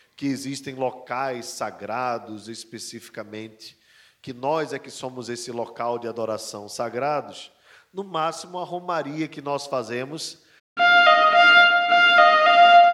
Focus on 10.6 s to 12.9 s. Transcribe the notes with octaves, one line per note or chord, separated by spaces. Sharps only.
F5
D#5
F5
F5
D#5
F5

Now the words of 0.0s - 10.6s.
que existem locais sagrados especificamente, que nós é que somos esse local de adoração sagrados. No máximo, a romaria que nós fazemos